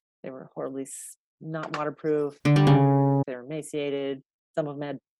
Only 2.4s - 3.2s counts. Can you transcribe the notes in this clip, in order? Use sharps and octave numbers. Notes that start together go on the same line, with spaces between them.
D3
G3
C#3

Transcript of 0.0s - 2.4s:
They were horribly not waterproof.